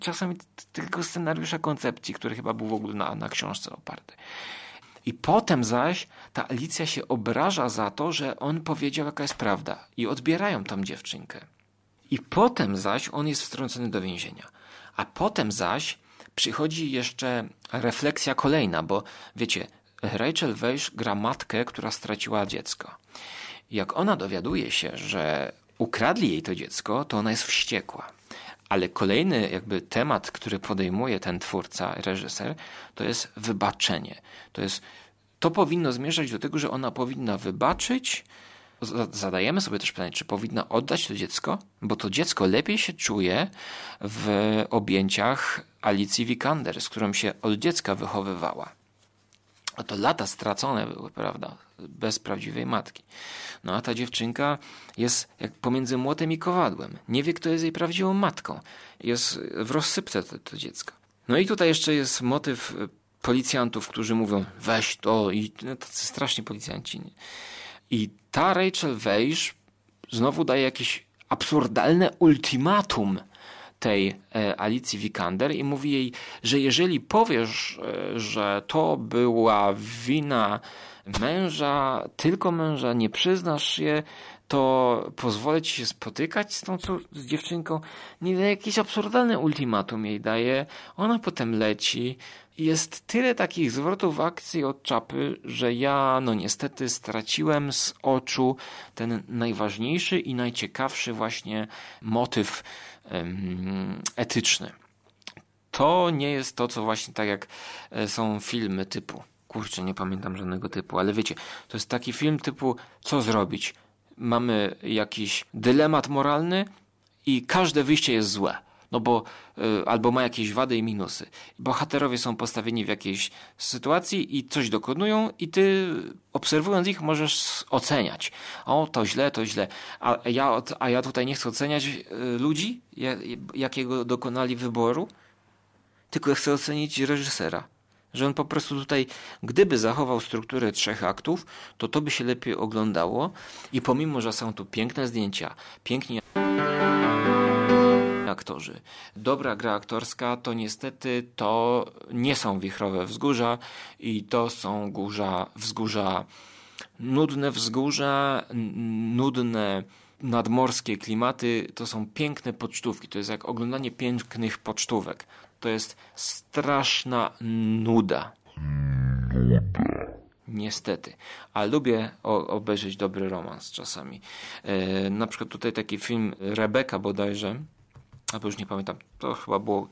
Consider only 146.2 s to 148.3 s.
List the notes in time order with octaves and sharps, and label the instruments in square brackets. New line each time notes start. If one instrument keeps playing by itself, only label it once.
[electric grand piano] G3 D4
D3
G3 D4
A2
G3 B3
A2
G3 B3
G3